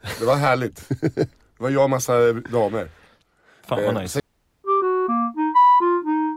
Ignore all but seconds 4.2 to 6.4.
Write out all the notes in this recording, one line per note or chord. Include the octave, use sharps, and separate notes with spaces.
G4
F#4
A#3
D#4
B5
F4
D#4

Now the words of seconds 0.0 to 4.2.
det var härligt. Det var jag och massa damer. Fan Eh, vad Sen nice.